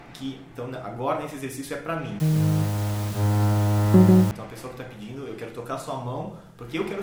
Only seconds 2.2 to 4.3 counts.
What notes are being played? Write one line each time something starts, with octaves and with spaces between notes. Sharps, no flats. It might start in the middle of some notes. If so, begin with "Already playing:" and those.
Already playing: D#3
G#2
G#2
F#3
F#3